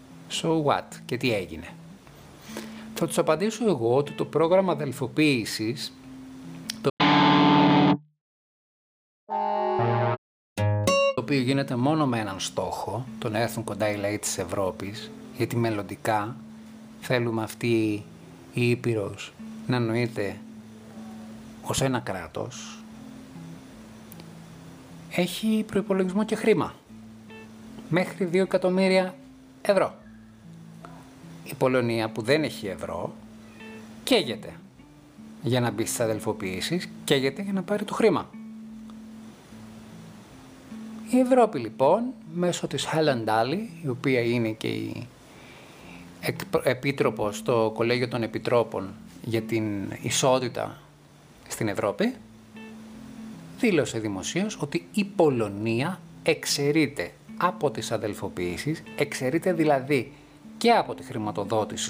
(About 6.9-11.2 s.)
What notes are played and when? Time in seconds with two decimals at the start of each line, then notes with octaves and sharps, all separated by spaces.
7.01 F#2 D3
9.30 G#3 F#4 D#5 G5 A5
9.79 A#2
10.58 G#2
10.87 C#5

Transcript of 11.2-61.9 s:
οποίο γίνεται μόνο με έναν στόχο, το να έρθουν κοντά οι λαοί της Ευρώπης, γιατί μελλοντικά θέλουμε αυτή η Ήπειρος να νοείται ως ένα κράτος, έχει προϋπολογισμό και χρήμα. Μέχρι 2 εκατομμύρια ευρώ. Η Πολωνία που δεν έχει ευρώ καίγεται για να μπει στις αδελφοποιήσεις, καίγεται για να πάρει το χρήμα. Η Ευρώπη λοιπόν, μέσω της Helen Daly, η οποία είναι και η επίτροπος στο Κολέγιο των Επιτρόπων για την ισότητα στην Ευρώπη, δήλωσε δημοσίως ότι η Πολωνία εξαιρείται από τις αδελφοποιήσεις, εξαιρείται δηλαδή και από τη χρηματοδότηση